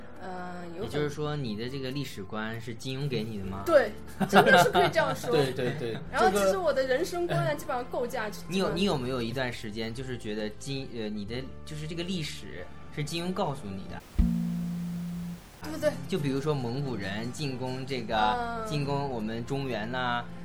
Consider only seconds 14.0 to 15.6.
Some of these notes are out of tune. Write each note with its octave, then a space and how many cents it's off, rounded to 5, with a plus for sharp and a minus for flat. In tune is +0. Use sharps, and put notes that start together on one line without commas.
F3 -15 A#3 -20